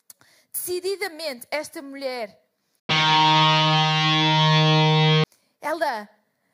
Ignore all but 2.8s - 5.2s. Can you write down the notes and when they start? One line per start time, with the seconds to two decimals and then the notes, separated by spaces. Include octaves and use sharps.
2.90 D#3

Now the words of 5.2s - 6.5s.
ela